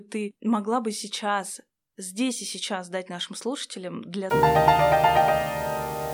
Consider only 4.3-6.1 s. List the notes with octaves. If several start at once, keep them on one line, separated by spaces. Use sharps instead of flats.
D2 C3 D#3 A#4
F5 A5
D#5 G5
F5 A5
D5 F5
D#5 G5
F5 A5
D#5 G5
D#5 G5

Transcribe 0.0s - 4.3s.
ты могла бы сейчас здесь и сейчас дать нашим слушателям для